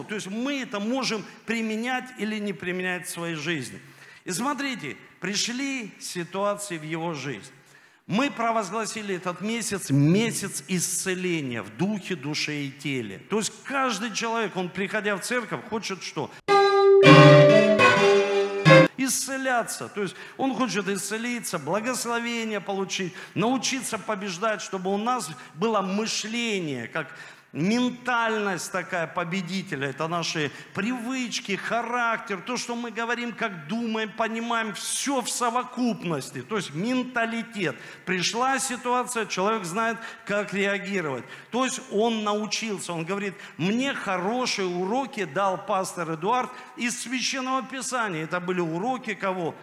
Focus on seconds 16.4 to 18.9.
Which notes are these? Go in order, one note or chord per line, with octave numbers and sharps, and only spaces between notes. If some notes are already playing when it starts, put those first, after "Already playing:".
G4
C#3 C4 D5
G#3
A2 B4
G3
D3 F#3 C5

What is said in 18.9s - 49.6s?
Исцеляться. То есть он хочет исцелиться, благословение получить, научиться побеждать, чтобы у нас было мышление, как ментальность такая победителя, это наши привычки, характер, то, что мы говорим, как думаем, понимаем, все в совокупности, то есть менталитет. Пришла ситуация, человек знает, как реагировать. То есть он научился, он говорит, мне хорошие уроки дал пастор Эдуард из Священного Писания. Это были уроки кого?